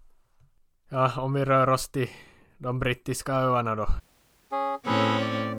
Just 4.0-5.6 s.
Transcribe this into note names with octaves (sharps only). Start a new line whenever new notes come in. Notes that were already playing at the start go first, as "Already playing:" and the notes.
C#4 G#4
A2 C4 C#4 G#4 A4 B4
D5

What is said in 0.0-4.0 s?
Ja, om vi rör oss till de brittiska öarna då.